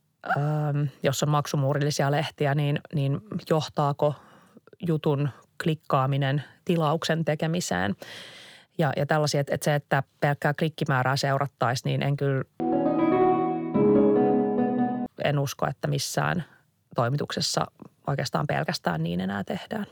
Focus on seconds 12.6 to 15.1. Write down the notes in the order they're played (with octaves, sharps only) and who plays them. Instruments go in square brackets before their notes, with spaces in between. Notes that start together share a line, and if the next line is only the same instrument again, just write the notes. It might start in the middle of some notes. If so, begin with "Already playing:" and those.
Already playing: [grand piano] E3 B3 F#4
[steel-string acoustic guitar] C#4
D#4
E4
F#4
[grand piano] C#3 G#3 D#4 G#4 [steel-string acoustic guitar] E4
[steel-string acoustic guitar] C#4
B3
B3
B3